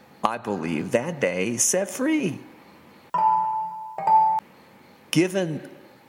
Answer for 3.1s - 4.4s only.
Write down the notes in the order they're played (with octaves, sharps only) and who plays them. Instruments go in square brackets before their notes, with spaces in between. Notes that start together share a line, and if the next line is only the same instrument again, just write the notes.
[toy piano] B5
A5
G5
A5